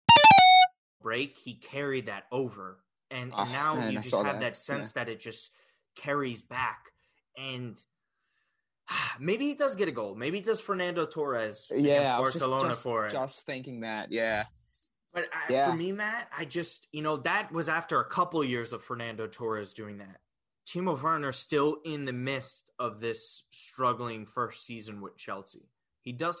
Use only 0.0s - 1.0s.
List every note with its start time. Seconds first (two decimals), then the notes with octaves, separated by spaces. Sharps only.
0.09 A#5
0.17 D5
0.24 A5
0.31 G5
0.39 F#5